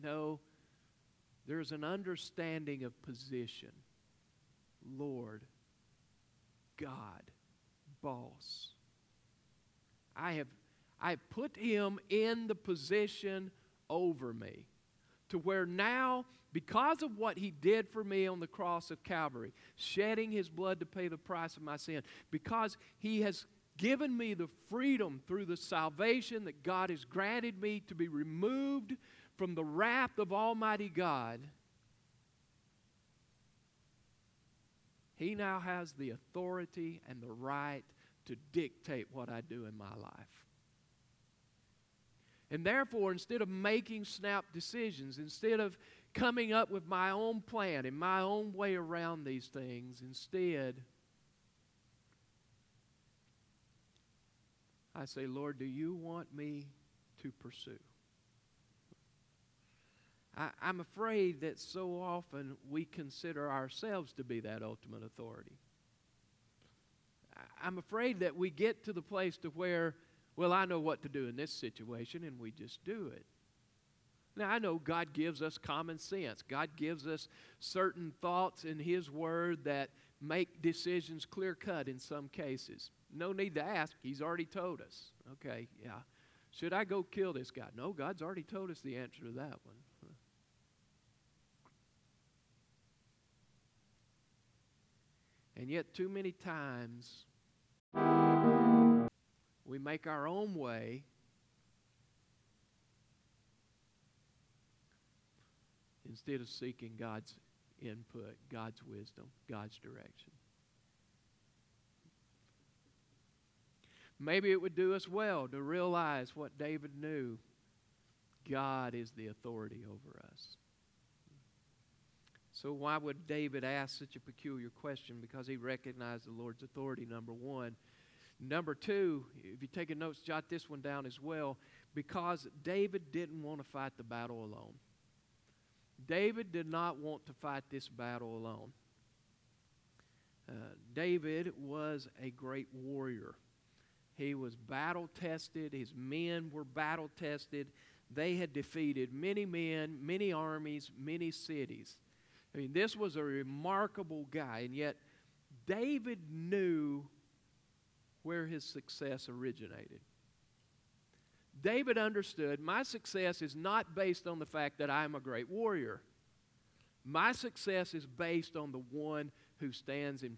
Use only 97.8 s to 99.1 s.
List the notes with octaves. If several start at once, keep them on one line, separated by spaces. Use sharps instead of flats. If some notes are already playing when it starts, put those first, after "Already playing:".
D#3 G#3 B3 E4 G4
D#3 G#3 A#3 B3 E4 G4
A#2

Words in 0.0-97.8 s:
No, there's an understanding of position. Lord, God, boss. I have, I have put him in the position over me to where now, because of what he did for me on the cross of Calvary, shedding his blood to pay the price of my sin, because he has given me the freedom through the salvation that God has granted me to be removed from the wrath of Almighty God, He now has the authority and the right to dictate what I do in my life. And therefore, instead of making snap decisions, instead of coming up with my own plan and my own way around these things, instead, I say, Lord, do you want me to pursue? I, am afraid that so often we consider ourselves to be that ultimate authority. I, I'm afraid that we get to the place to where, well, I know what to do in this situation, and we just do it. Now, I know God gives us common sense. God gives us certain thoughts in His Word that make decisions clear cut in some cases. No need to ask, He's already told us. Okay, yeah. Should I go kill this guy? No, God's already told us the answer to that one. And yet, too many times,